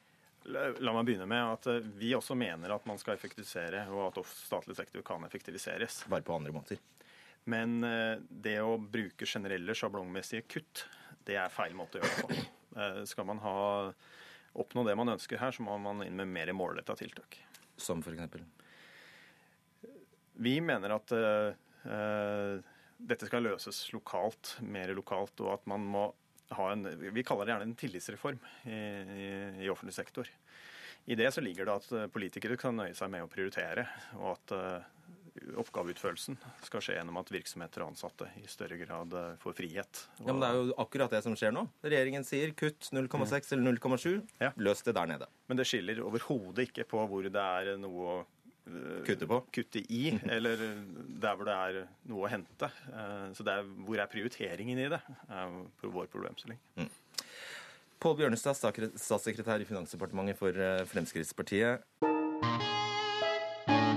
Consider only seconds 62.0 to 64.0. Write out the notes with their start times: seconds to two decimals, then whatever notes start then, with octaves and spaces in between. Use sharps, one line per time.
62.02 D#4 A#4 A5
62.43 A#2 C6
62.60 G#4
63.22 E5
63.68 A2 A3 C#4 D4 G#5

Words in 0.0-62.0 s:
La meg begynne med at eh, vi også mener at man skal effektivisere, og at statlig sektor kan effektiviseres. Bare på andre måter. Men eh, det å bruke generelle sjablongmessige kutt, det er feil måte å gjøre det på. Eh, skal man ha, oppnå det man ønsker her, så må man inn med mer målretta tiltak. Som f.eks.? Vi mener at uh, dette skal løses lokalt, mer lokalt, og at man må ha en Vi kaller det gjerne en tillitsreform i, i, i offentlig sektor. I det så ligger det at eh, politikere kan nøye seg med å prioritere, og at uh, oppgaveutførelsen skal skje gjennom at virksomheter og ansatte i større grad uh, får frihet. Ja, men Det er jo akkurat det som skjer nå. Regjeringen sier kutt 0,6 mm. eller 0,7. Ja. Løs det der nede. Men det skiller overhodet ikke på hvor det er noe å kutte på? Kutte i, eller der hvor det er noe å hente. Eh, så det er, hvor er prioriteringen i det, er vår problemstilling. Mm. Pål Bjørnestad, statssekretær i Finansdepartementet for eh, Fremskrittspartiet.